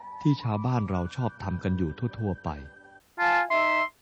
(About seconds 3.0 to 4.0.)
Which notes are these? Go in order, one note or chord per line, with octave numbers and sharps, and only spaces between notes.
F4 F5 G#5 A5
D#4 E5 C6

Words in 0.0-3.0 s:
ที่ชาวบ้านเราชอบทำกันอยู่ทั่ว ๆ ไป